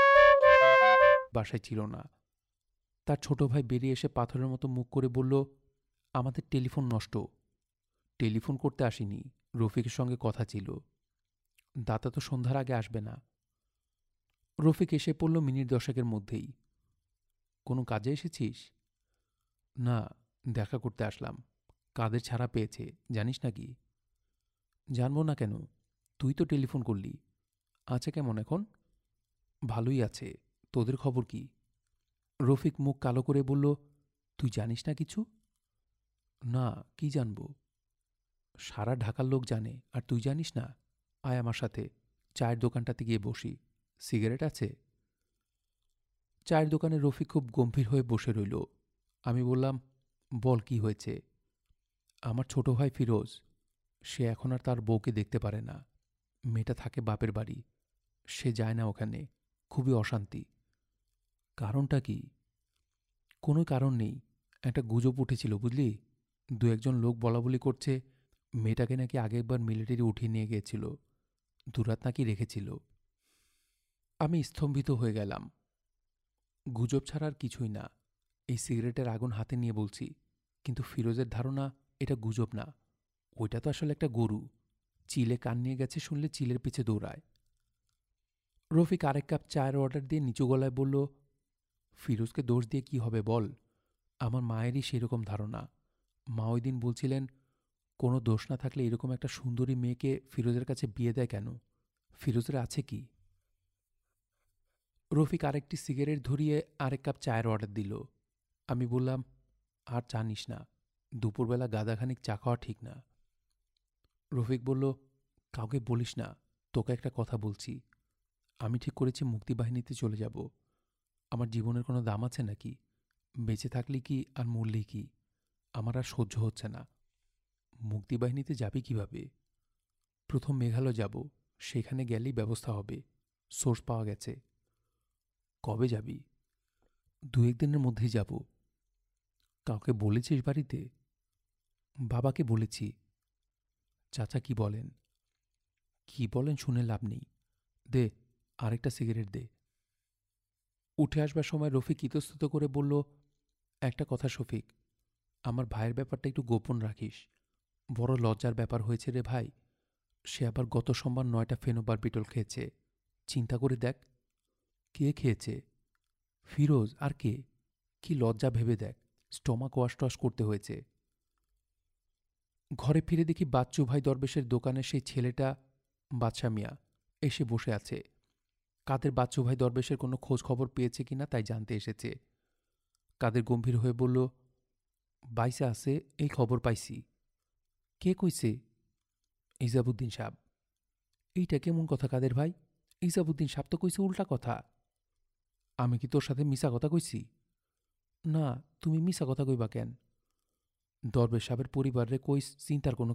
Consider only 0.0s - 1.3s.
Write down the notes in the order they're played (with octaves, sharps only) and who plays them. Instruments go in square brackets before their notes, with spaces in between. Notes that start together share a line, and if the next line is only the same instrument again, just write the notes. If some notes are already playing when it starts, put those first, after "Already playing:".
Already playing: [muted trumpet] C#5
[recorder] D5
[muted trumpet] C5 [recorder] D5
[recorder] E5
F#5
D5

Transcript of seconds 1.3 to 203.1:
বাসায় ছিল না। তার ছোট ভাই বেরিয়ে এসে পাথরের মতো মুখ করে বলল, আমাদের টেলিফোন নষ্ট। টেলিফোন করতে আসিনি। রফিকের সঙ্গে কথা ছিল। দাতা তো সন্ধ্যার আগে আসবে না। রফিক এসে পড়ল মিনিট দশকের মধ্যেই। কোনো কাজে এসেছিস? না, দেখা করতে আসলাম। কাদের ছাড়া পেয়েছে, জানিস নাকি? জানব না কেন? তুই তো টেলিফোন করলি। আছে কেমন এখন? ভালোই আছে। তোদের খবর কি? রফিক মুখ কালো করে বলল, তুই জানিস না কিছু? না, কি জানব? সারা ঢাকার লোক জানে, আর তুই জানিস না? আয় আমার সাথে, চায়ের দোকানটাতে গিয়ে বসি। সিগারেট আছে? চায়ের দোকানে রফিক খুব গম্ভীর হয়ে বসে রইল। আমি বললাম, বল কি হয়েছে? আমার ছোট ভাই ফিরোজ। সে এখন আর তার বউকে দেখতে পারে না। মেয়েটা থাকে বাপের বাড়ি। সে যায় না ওখানে। খুবই অশান্তি। কারণটা কি? কোনো কারণ নেই। একটা গুজব উঠেছিল, বুঝলি? দু একজন লোক বলা বলি করছে, মেয়েটাকে নাকি আগে একবার মিলিটারি উঠিয়ে নিয়ে গিয়েছিল। দুরাত নাকি রেখেছিল। আমি স্তম্ভিত হয়ে গেলাম। গুজব ছাড়া আর কিছুই না। এই সিগারেটের আগুন হাতে নিয়ে বলছি, কিন্তু ফিরোজের ধারণা এটা গুজব না। ওইটা তো আসলে একটা গরু। চিলে কান নিয়ে গেছে শুনলে চিলের পিছে দৌড়ায়। রফিক আরেক কাপ চায়ের অর্ডার দিয়ে নিচু গলায় বলল, ফিরোজকে দোষ দিয়ে কি হবে বল? আমার মায়েরই সেরকম ধারণা। মা ওই দিন বলছিলেন, কোনো দোষ না থাকলে এরকম একটা সুন্দরী মেয়েকে ফিরোজের কাছে বিয়ে দেয় কেন? ফিরোজের আছে কি? রফিক আরেকটি সিগারেট ধরিয়ে আরেক কাপ চায়ের অর্ডার দিল। আমি বললাম, আর চা নিস না, দুপুরবেলা গাদাখানিক চা খাওয়া ঠিক না। রফিক বলল, কাউকে বলিস না, তোকে একটা কথা বলছি। আমি ঠিক করেছি মুক্তিবাহিনীতে চলে যাব। আমার জীবনের কোনো দাম আছে নাকি? বেঁচে থাকলে কি আর মরলেই কি? আমার আর সহ্য হচ্ছে না। মুক্তিবাহিনীতে যাবি কীভাবে? প্রথম মেঘালয় যাব, সেখানে গেলেই ব্যবস্থা হবে। সোর্স পাওয়া গেছে। কবে যাবি? দু একদিনের মধ্যেই যাব। কাউকে বলেছিস বাড়িতে? বাবাকে বলেছি। চাচা কি বলেন? কি বলেন শুনে লাভ নেই। দে, আরেকটা সিগারেট দে। উঠে আসবার সময় রফিক ইতস্তত করে বলল, একটা কথা শফিক, আমার ভাইয়ের ব্যাপারটা একটু গোপন রাখিস। বড় লজ্জার ব্যাপার হয়েছে রে ভাই। সে আবার গত সোমবার নয়টা ফেনোবার বিটল খেয়েছে। চিন্তা করে দেখ কে খেয়েছে? ফিরোজ আর কে? কি লজ্জা ভেবে দেখ, স্টমাক ওয়াশ টস করতে হয়েছে। ঘরে ফিরে দেখি বাচ্চু ভাই দরবেশের দোকানে সেই ছেলেটা, বাদশা মিয়া, এসে বসে আছে। কাদের বাচ্চু ভাই দরবেশের কোনো খোঁজ খবর পেয়েছে কিনা তাই জানতে এসেছে। কাদের গম্ভীর হয়ে বলল, বাইসে আছে, এই খবর পাইছি। কে কইছে? ইজাবুদ্দিন সাহ এইটা কেমন কথা কাদের ভাই? ইজাবুদ্দিন সাহ তো কইছে উল্টা কথা। আমি কি তোর সাথে মিশা কথা কইছি? না, তুমি মিশা কথা কইবা কেন? দরবেশ সাহেবের পরিবারে কই চিন্তার কোনো